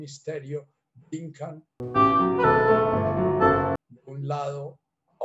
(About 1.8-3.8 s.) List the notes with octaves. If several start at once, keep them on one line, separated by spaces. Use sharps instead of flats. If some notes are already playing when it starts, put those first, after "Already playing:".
Already playing: B2
A1 G4
F#3
B4
E1 A4
A3
G1
F#3
F#1 A4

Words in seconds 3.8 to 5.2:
de un lado a